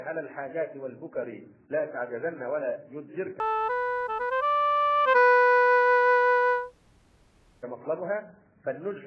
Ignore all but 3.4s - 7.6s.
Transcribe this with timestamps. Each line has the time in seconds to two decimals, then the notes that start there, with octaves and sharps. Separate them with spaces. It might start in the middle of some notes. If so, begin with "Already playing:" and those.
Already playing: A4
3.69 B4
4.08 A4
4.19 B4
4.31 C5
4.42 D5
5.06 C5
5.15 B4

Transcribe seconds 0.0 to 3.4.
على الحاجات والبكر. لا تعجزن ولا يضجرك